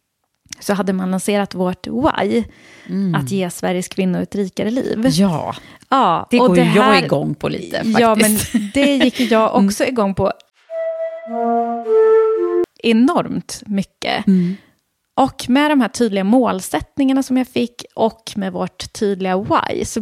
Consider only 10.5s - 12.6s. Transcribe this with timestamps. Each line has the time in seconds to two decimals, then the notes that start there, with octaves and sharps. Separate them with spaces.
10.70 E5
10.95 E5
11.27 A#3
11.84 A4
12.36 F4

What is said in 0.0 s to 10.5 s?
så hade man lanserat vårt why, att ge Sveriges kvinnor ett rikare liv. Ja, Ja, det går ju här- jag igång på lite faktiskt. Ja, men det gick jag också igång på